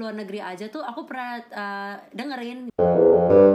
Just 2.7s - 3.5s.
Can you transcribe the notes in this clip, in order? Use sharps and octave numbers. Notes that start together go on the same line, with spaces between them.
F2
E2
F2
G2